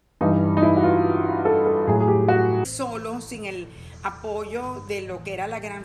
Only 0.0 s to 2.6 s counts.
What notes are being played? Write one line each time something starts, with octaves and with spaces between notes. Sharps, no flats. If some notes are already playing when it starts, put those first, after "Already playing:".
G2 E3 G3 D#4
D#4
E4
F#4
F4
A4
A4
A2 F#3 G#4
G#4
G4
F#4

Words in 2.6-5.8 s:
solos sin el apoyo de lo que era la gran